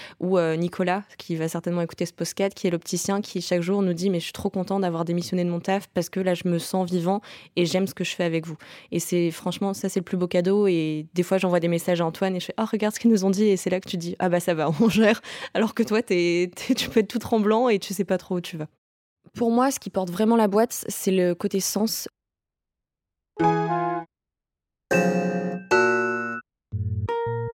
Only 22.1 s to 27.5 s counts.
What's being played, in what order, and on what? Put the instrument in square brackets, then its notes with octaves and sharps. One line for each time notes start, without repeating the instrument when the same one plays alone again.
[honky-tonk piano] E3 G#5 [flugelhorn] G#4
[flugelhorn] F4
[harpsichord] B1 C#3 F3 [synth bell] G6 E7
[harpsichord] A#2 [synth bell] F#4 A5 [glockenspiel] E6 F#6 E7
[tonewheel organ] F#2 A2
[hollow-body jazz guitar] A#4
[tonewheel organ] A#2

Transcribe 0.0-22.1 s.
ou euh, Nicolas, qui va certainement écouter ce podcast, qui est l'opticien, qui chaque jour nous dit, mais je suis trop content d'avoir démissionné de mon taf parce que là, je me sens vivant et j'aime ce que je fais avec vous. Et c'est franchement, ça, c'est le plus beau cadeau. Et des fois, j'envoie des messages à Antoine et je fais, oh, regarde ce qu'ils nous ont dit. Et c'est là que tu dis, ah bah ça va, on gère. Alors que toi, tu peux être tout tremblant et tu sais pas trop où tu vas. Pour moi, ce qui porte vraiment la boîte, c'est le côté sens.